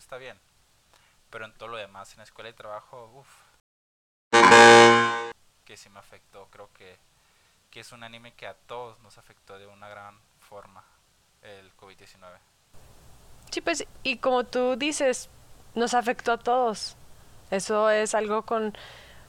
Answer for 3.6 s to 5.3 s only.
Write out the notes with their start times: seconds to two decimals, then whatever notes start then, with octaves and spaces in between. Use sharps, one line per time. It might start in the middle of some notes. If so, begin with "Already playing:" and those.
4.33 A#2
4.42 F#2
4.51 A#2